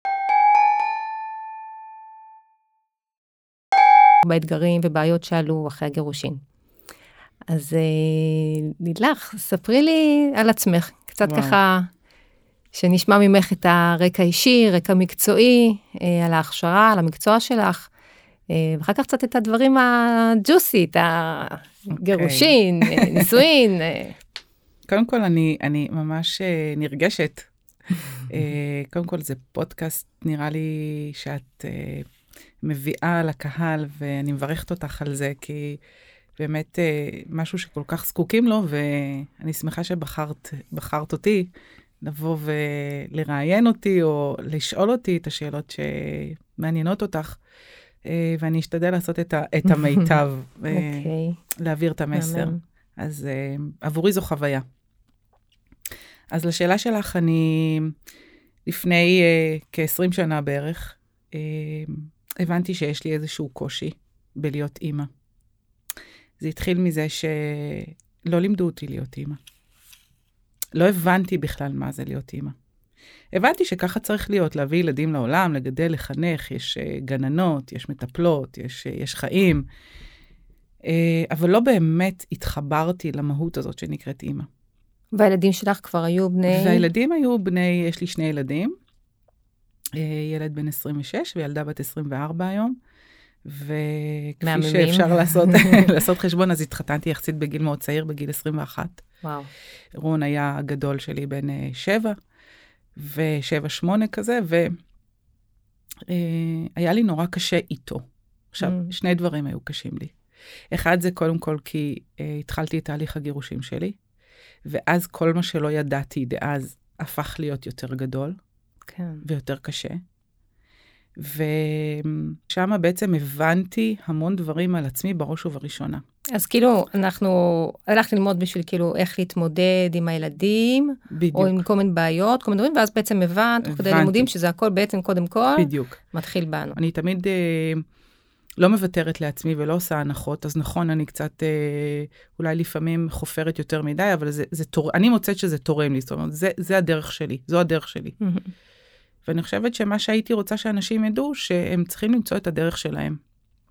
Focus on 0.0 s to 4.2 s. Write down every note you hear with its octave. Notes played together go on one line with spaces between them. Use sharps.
G5
G#5
A5
A5
G5
G#5